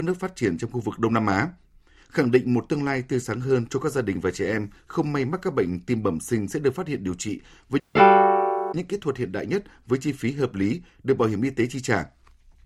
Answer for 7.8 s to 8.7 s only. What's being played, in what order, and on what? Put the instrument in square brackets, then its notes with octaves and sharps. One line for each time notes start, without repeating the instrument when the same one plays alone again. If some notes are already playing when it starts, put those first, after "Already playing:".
[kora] G3 F#4 A4 F5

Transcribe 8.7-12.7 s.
những kỹ thuật hiện đại nhất với chi phí hợp lý được bảo hiểm y tế chi trả.